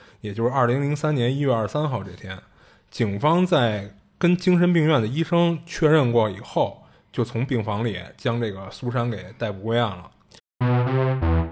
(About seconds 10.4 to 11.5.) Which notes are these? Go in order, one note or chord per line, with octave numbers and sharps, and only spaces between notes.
B2
C3
E2